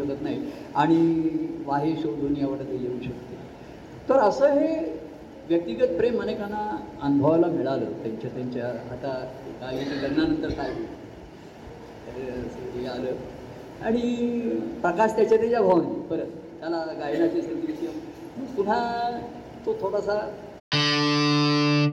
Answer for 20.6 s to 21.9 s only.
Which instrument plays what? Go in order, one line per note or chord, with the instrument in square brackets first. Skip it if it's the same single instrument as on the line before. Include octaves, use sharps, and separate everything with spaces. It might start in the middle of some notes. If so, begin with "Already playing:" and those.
[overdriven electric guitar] D3